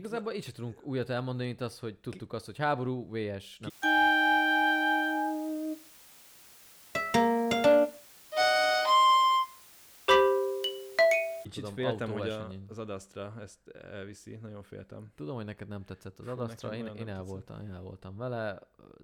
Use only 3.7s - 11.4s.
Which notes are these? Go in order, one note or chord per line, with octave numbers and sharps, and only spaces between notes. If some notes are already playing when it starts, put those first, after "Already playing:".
D#4 G5 G#5
E5
A#3
F5
D4
D#5 F#5
C6
G4 C5 B5 D6 B6 F#7
F#7
E5
C#7 D#7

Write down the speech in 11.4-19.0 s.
kicsit tudom, féltem, hogy a, az Adastra ezt elviszi, nagyon féltem. Tudom, hogy neked nem tetszett az nekem én, én, el tetszett. voltam, én el voltam vele.